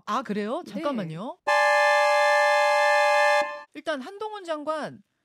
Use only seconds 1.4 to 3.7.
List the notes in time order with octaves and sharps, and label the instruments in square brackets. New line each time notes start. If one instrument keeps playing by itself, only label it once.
[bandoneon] D5 G#5 A5 C6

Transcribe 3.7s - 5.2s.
네. 일단 한동훈 장관